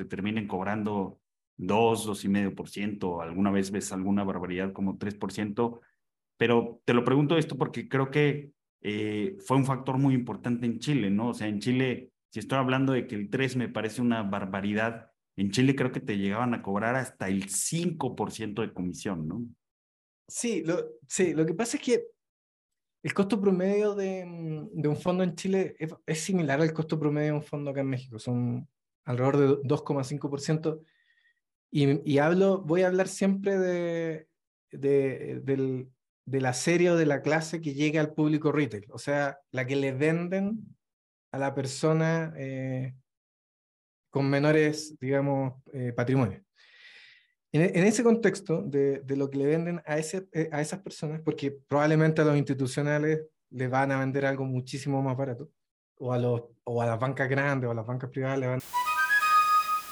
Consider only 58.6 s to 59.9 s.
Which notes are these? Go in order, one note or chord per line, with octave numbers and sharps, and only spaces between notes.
B5
D#6
G6
G#6
D#6